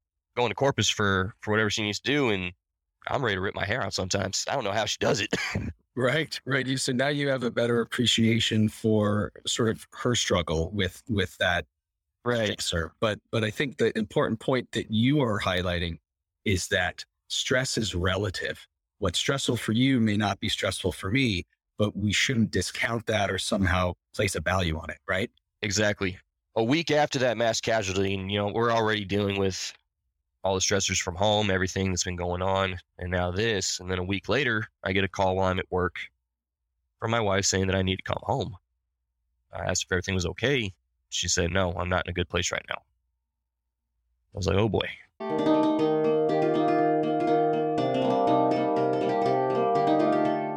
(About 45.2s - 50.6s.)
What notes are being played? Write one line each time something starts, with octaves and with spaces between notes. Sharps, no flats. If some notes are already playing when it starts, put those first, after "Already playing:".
Already playing: A3 G4 A4
D#3
D4
D#4
A3
D#4
D#3 D#4
A#3
D#3 G4
F4
A#3 D#4
F4
D#3
A#3
F4
D#3 D#4
A#3
C3 D4
C4
G3 A#3
D4
C3 D#4
G3 A#3 A4
C3 A#4
A4
G3 A#3
G4
C3 G4 A4
G3
A#3
D3 G4
D#4
A3 F4
G4
D3 A4